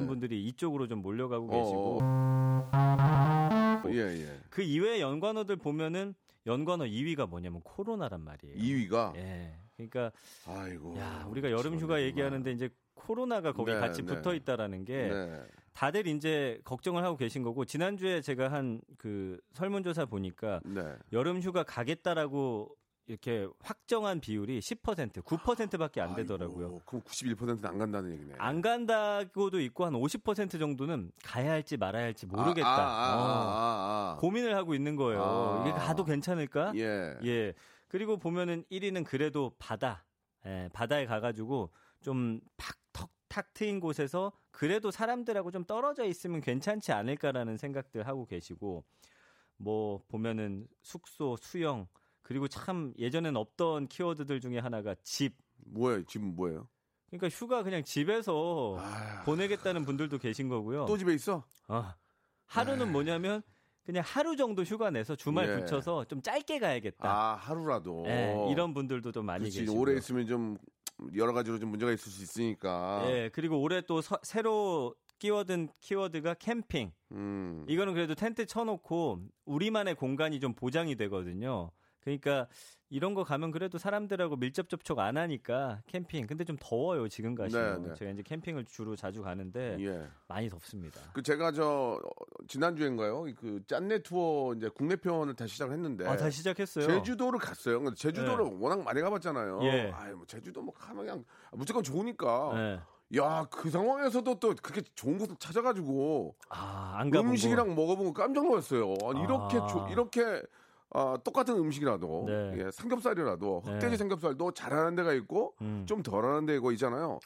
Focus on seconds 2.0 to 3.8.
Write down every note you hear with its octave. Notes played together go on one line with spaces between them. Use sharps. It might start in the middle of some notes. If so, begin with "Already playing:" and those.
Already playing: C3
C#3
C#3
D#3
C#3
D#3
A3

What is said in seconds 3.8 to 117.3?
어, 예, 예. 그 이외의 연관어들 보면은 연관어 2위가 뭐냐면 코로나란 말이에요. 2위가 예. 그러니까 아이고. 야, 우리가 여름 휴가 정말. 얘기하는데 이제 코로나가 거기 네, 같이 네. 붙어 있다라는 게 네. 다들 이제 걱정을 하고 계신 거고 지난주에 제가 한그 설문조사 보니까 네. 여름 휴가 가겠다라고 이렇게 확정한 비율이 10% 9%밖에 안 되더라고요. 아이고, 그럼 91%는 안 간다는 얘기네. 안 간다고도 있고 한50% 정도는 가야 할지 말아야 할지 모르겠다. 아, 아, 아, 어, 아, 아. 고민을 하고 있는 거예요. 아. 이게 가도 괜찮을까? 예. 예. 그리고 보면은 1위는 그래도 바다. 예, 바다에 가가지고 좀 팍, 탁 트인 곳에서 그래도 사람들하고 좀 떨어져 있으면 괜찮지 않을까라는 생각들 하고 계시고, 뭐, 보면은 숙소, 수영, 그리고 참 예전엔 없던 키워드들 중에 하나가 집. 뭐예요? 집은 뭐예요? 그러니까 휴가 그냥 집에서 아. 보내겠다는 분들도 계신 거고요. 또 집에 있어? 아, 하루는 뭐냐면 그냥 하루 정도 휴가 내서 주말 예. 붙여서 좀 짧게 가야겠다. 아, 하루라도. 예, 이런 분들도 좀 많이. 계시고. 오래 있으면 좀 여러 가지로 좀 문제가 있을 수 있으니까. 예, 그리고 올해 또 서- 새로 끼워든 키워드가 캠핑. 음. 이거는 그래도 텐트 쳐놓고 우리만의 공간이 좀 보장이 되거든요. 그러니까 이런 거 가면 그래도 사람들하고 밀접 접촉 안 하니까 캠핑. 근데 좀 더워요 지금 가시면. 네, 네. 제가 이제 캠핑을 주로 자주 가는데 예. 많이 덥습니다. 그 제가 저 어, 지난 주인가요? 그 짠내 투어 이제 국내 편을 다시 시작을 했는데 아, 다시 시작했어요. 제주도를 갔어요. 근데 제주도를 워낙 많이 가봤잖아요. 예. 아유, 뭐 제주도 뭐 가면 그냥 무조건 좋으니까. 네. 야, 그 상황에서도 또 그렇게 좋은 곳을 찾아가지고 아, 음식이랑 먹어보고 깜짝 놀랐어요. 아니, 이렇게 아. 조- 이렇게 아, 똑같은 음식이라도 네. 예, 삼겹살이라도 흑돼지 네. 삼겹살도 잘하는 데가 있고 음. 좀 덜하는 데가 있잖아요.